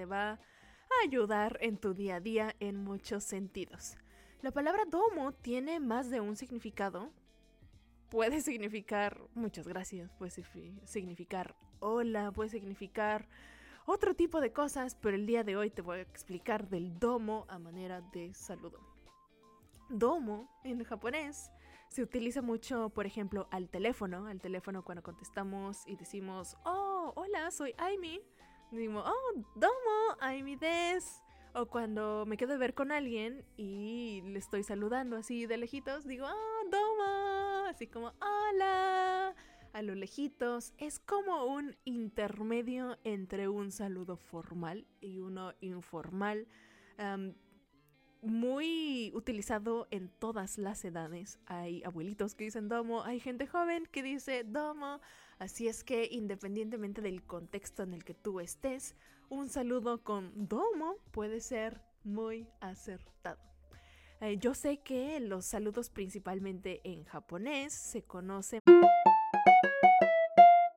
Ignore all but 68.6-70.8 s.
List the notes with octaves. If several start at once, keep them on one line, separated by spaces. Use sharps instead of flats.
F4
F5
A5
G#5
F#5
C#5
F#5
E5
F5